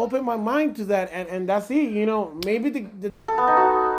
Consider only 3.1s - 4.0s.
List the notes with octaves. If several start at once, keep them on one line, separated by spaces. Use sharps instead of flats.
A4
B3
D#4
F#4